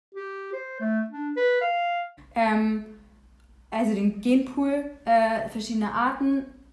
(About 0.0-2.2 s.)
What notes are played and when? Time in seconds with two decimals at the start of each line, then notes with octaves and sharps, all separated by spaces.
0.15 G4
0.53 C5
0.80 A3
1.10 D4
1.37 B4
1.62 F5